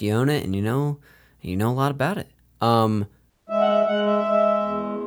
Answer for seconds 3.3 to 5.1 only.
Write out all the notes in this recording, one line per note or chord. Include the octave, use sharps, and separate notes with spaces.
G#3 E5
F#5
E5
G#3 F#5
E5
G#3
E2